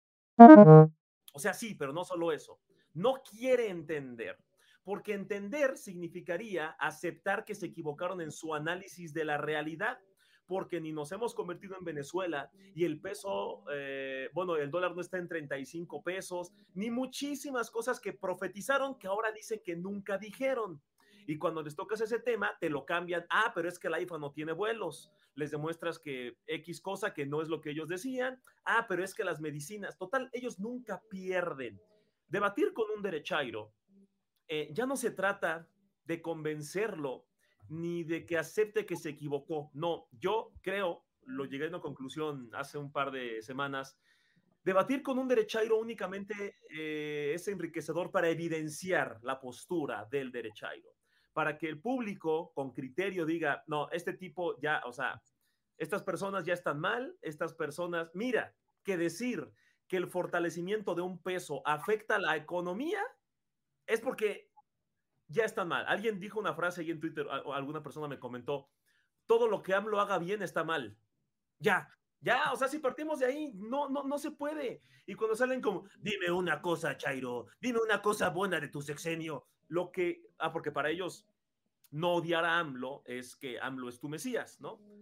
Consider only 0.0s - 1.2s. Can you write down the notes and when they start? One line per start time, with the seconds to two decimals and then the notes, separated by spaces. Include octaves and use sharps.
0.40 A#3
0.48 D#4
0.56 G#3
0.64 D#3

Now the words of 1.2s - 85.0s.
O sea, sí, pero no solo eso. No quiere entender. Porque entender significaría aceptar que se equivocaron en su análisis de la realidad porque ni nos hemos convertido en Venezuela y el peso, eh, bueno, el dólar no está en 35 pesos, ni muchísimas cosas que profetizaron que ahora dicen que nunca dijeron. Y cuando les tocas ese tema, te lo cambian. Ah, pero es que la IFA no tiene vuelos. Les demuestras que X cosa que no es lo que ellos decían. Ah, pero es que las medicinas, total, ellos nunca pierden. Debatir con un derechairo eh, ya no se trata de convencerlo ni de que acepte que se equivocó. No, yo creo, lo llegué a una conclusión hace un par de semanas, debatir con un derechairo únicamente eh, es enriquecedor para evidenciar la postura del derechairo, para que el público con criterio diga, no, este tipo ya, o sea, estas personas ya están mal, estas personas, mira, que decir que el fortalecimiento de un peso afecta a la economía es porque ya están mal. Alguien dijo una frase ahí en Twitter, o alguna persona me comentó, todo lo que AMLO haga bien está mal. Ya, ya, o sea, si partimos de ahí, no, no, no se puede. Y cuando salen como, dime una cosa, Chairo, dime una cosa buena de tu sexenio, lo que, ah, porque para ellos no odiar a AMLO es que AMLO es tu Mesías, ¿no?